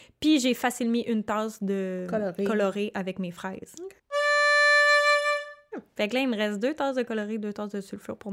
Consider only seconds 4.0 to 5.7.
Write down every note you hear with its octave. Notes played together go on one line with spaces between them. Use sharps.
D5